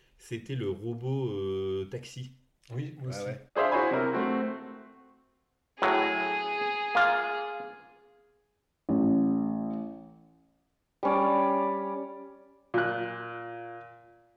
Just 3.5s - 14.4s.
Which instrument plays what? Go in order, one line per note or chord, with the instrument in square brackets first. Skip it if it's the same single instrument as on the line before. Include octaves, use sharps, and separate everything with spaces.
[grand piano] D4 G#4 C5 E5 F5
E4 F#4 C5 C#5 G#5 B5
C3 E4 A#4
A3 C4 F#4
[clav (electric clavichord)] A2 F#3 [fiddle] G#4
[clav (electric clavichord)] A#3 F4
[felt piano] A1
[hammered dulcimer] G3 C#4 D5
[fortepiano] A#2 F#6